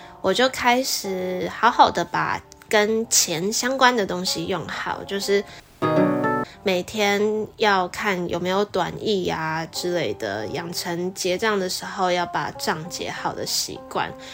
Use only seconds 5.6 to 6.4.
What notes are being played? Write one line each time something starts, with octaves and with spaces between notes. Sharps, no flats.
B2 D#3 G#4
D3 F#3
A4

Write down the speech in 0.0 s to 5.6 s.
我就开始好好的把。跟钱相关的东西用好，就是